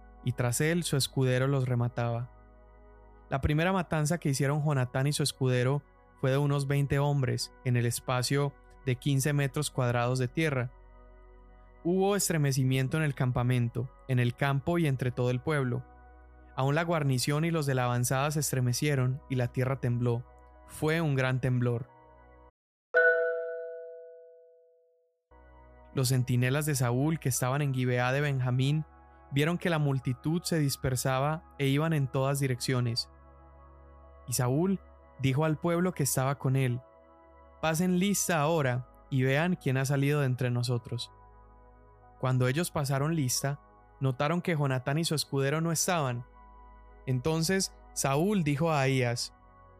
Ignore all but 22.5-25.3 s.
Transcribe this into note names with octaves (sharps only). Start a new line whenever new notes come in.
B4 E5 F#6